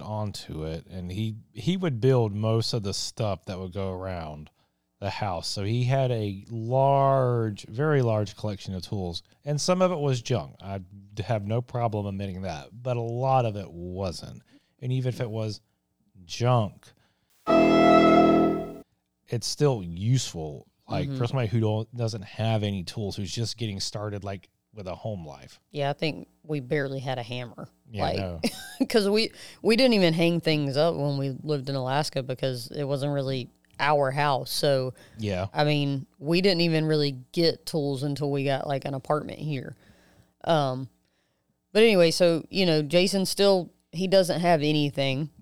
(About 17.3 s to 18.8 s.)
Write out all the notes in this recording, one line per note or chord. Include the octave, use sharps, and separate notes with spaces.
E1 E5 F5